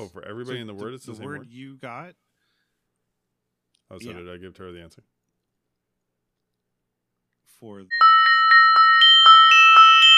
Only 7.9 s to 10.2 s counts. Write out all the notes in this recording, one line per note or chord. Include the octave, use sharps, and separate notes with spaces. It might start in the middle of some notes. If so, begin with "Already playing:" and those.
Already playing: A#6
E6
A#6
A#6
E6
G7
E6
E7
E6
G7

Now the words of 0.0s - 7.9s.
Oh, for everybody So in the word, it's the, same word word. you got Oh, so yeah. did I give Tara the answer? For